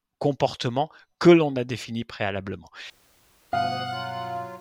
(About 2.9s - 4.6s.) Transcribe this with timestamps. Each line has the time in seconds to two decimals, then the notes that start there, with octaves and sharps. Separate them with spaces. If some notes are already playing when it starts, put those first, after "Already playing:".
3.53 D2 G2 B2 F3 F5 F#5 D#6 F#6
3.91 F#3 F4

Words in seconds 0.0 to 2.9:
comportement que l'on a défini préalablement.